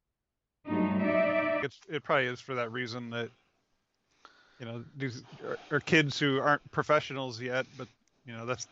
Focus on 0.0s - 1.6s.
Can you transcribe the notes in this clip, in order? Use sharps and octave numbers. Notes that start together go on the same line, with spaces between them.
G2 F#3 G3 A3 D#4
D#4 D5 E5